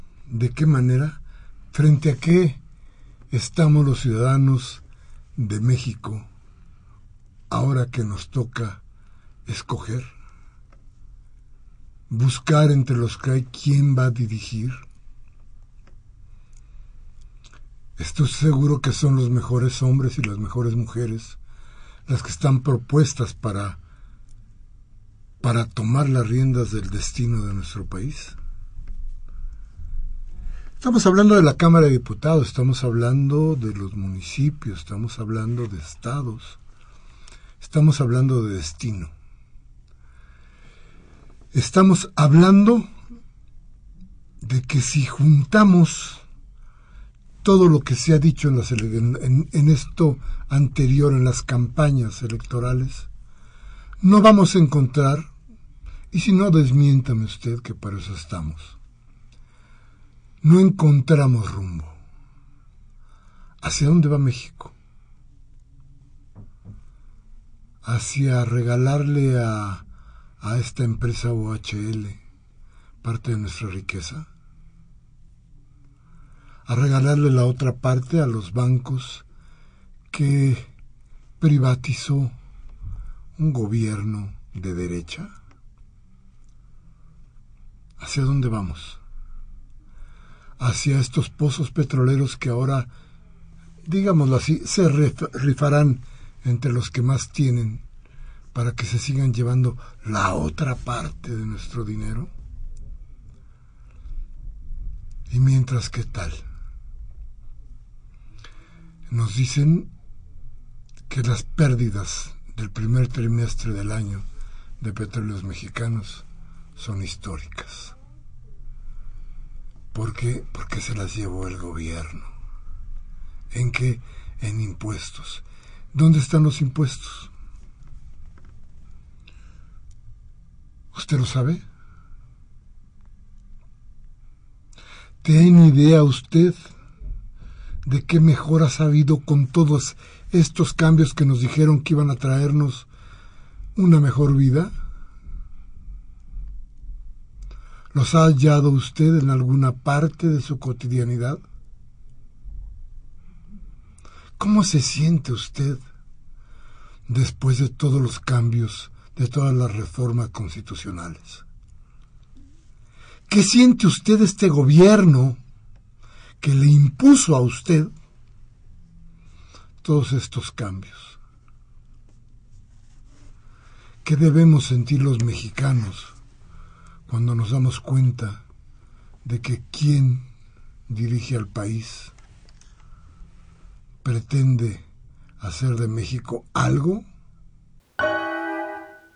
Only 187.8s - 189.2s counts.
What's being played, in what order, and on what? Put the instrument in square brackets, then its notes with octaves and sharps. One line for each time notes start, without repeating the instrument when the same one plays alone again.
[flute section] E4 G4 G#5 [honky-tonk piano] D#5 C#6 F#6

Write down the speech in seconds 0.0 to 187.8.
¿De qué manera? ¿Frente a qué estamos los ciudadanos de México ahora que nos toca escoger? Buscar entre los que hay quién va a dirigir. Estoy seguro que son los mejores hombres y las mejores mujeres las que están propuestas para para tomar las riendas del destino de nuestro país. Estamos hablando de la Cámara de Diputados, estamos hablando de los municipios, estamos hablando de estados, estamos hablando de destino. Estamos hablando de que si juntamos todo lo que se ha dicho en, las, en, esto anterior, en las campañas electorales, no vamos a encontrar, y si no, desmiéntame usted que para eso estamos no encontramos rumbo. ¿Hacia dónde va México? ¿Hacia regalarle a, a esta empresa OHL parte de nuestra riqueza? ¿A regalarle la otra parte a los bancos que privatizó un gobierno de derecha? ¿Hacia dónde vamos? Hacia estos pozos petroleros que ahora, digámoslo así, se rifarán entre los que más tienen para que se sigan llevando la otra parte de nuestro dinero? Y mientras, ¿qué tal? Nos dicen que las pérdidas del primer trimestre del año de petróleos mexicanos son históricas. ¿Por qué? Porque se las llevó el gobierno. ¿En qué? En impuestos. ¿Dónde están los impuestos? ¿Usted lo sabe? ¿Tiene idea usted de qué mejoras ha habido con todos estos cambios que nos dijeron que iban a traernos una mejor vida? ¿Los ha hallado usted en alguna parte de su cotidianidad? ¿Cómo se siente usted después de todos los cambios, de todas las reformas constitucionales? ¿Qué siente usted este gobierno que le impuso a usted todos estos cambios? ¿Qué debemos sentir los mexicanos cuando nos damos cuenta de que quien dirige al país pretende hacer de México algo